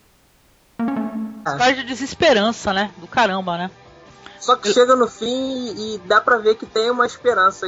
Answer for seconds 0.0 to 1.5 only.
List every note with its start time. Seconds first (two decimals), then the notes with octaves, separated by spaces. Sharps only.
0.79 A#3
0.88 C#4
0.96 A3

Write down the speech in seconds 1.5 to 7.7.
história de desesperança, né? Do caramba, né? Só que chega no fim e dá pra ver que tem uma esperança.